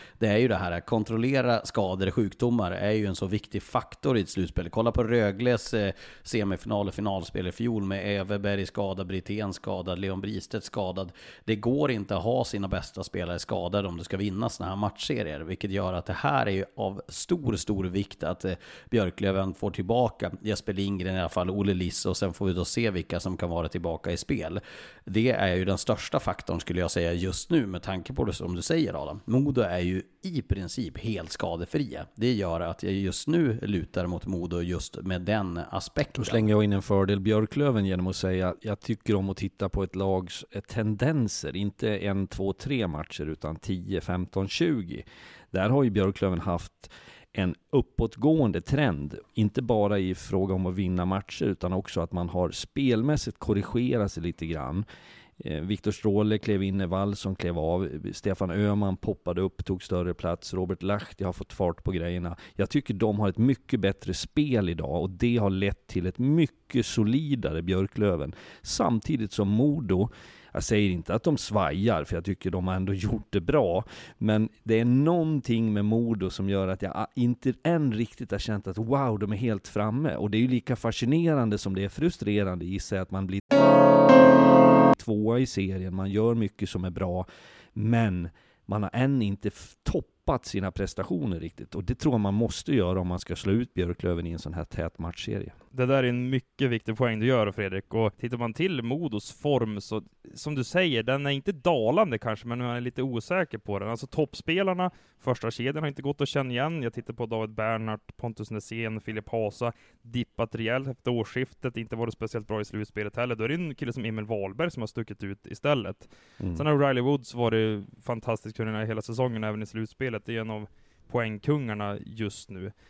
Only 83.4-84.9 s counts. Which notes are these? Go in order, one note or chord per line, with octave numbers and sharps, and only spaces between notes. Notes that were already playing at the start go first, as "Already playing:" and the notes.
C#3 F3 A3 C#4 D#4 C#5
C4 C5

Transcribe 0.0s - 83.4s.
det är ju det här att kontrollera skador och sjukdomar är ju en så viktig faktor i ett slutspel. Kolla på Rögles eh, semifinal och finalspel i fjol med Everberg skadad, Brithén skadad, Leon Bristedt skadad. Det går inte att ha sina bästa spelare skadade om du ska vinna sådana här matchserier, vilket gör att det här är ju av stor, stor vikt att eh, Björklöven får tillbaka Jesper Lindgren i alla fall, Olle Liss och sen får vi då se vilka som kan vara tillbaka i spel. Det är ju den största faktorn skulle jag säga just nu med tanke på det som du säger Adam, Modo är ju i princip helt skadefria. Det gör att jag just nu lutar mot Modo just med den aspekten. Då slänger jag in en fördel Björklöven genom att säga att jag tycker om att titta på ett lags eh, tendenser, inte en, två, tre matcher utan 10, 15, 20. Där har ju Björklöven haft en uppåtgående trend, inte bara i fråga om att vinna matcher utan också att man har spelmässigt korrigerat sig lite grann. Eh, Viktor Stråle klev in när Wallson klev av. Stefan Öhman poppade upp, tog större plats. Robert Lahti har fått fart på grejerna. Jag tycker de har ett mycket bättre spel idag och det har lett till ett mycket solidare Björklöven. Samtidigt som Modo jag säger inte att de svajar, för jag tycker de har ändå gjort det bra. Men det är någonting med Modo som gör att jag ah, inte än riktigt har känt att wow, de är helt framme. Och det är ju lika fascinerande som det är frustrerande i sig att man blir